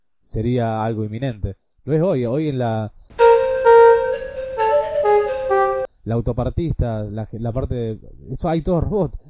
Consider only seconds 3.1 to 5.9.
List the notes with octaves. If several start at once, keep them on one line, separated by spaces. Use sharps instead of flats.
A#4 C5
A#4
C#5
C5
A4 C#5
D5
D#5
D5
G#4 C#5
C5
G4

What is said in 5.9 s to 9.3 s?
la autopartista, la, la parte de... Eso hay todos robots.